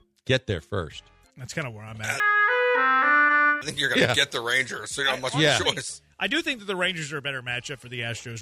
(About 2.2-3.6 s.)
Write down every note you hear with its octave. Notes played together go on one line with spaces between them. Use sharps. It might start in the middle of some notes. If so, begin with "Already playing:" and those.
Already playing: G#4
B4
C4
D4
D4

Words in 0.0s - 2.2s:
Get there first. That's kind of where I'm at.